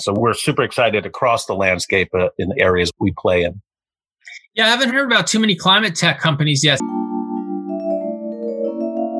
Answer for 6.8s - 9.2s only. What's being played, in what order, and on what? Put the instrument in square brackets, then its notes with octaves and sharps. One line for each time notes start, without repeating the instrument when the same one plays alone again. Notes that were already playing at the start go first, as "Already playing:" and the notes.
Already playing: [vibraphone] G3 A#3 D4 F4 A5
G5
G3 D4 F4
E5
E5
D5
A3 E4
A#4
A#4
C#5
A#3 C#4 E4 D5
E5
F5